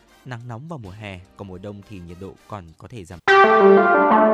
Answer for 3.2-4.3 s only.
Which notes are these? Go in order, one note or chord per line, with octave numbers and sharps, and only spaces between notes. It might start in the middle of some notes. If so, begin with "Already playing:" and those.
G4
A3
G3
F4
D4
A3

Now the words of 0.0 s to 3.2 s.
nắng nóng vào mùa hè, còn mùa đông thì nhiệt độ còn có thể giảm